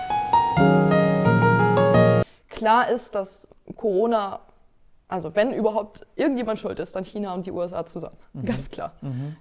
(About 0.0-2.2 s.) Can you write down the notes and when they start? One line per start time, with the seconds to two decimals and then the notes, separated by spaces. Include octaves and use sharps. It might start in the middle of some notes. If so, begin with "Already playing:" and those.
Already playing: F#5
0.10 G#5
0.33 A#5
0.57 D#3 F#3 C#4 G#4 F5
0.91 D#5
1.25 A#2 F3 A#3 A#4
1.42 A#4
1.59 G#4
1.77 C#5
1.94 A#2 F3 A#3 D#5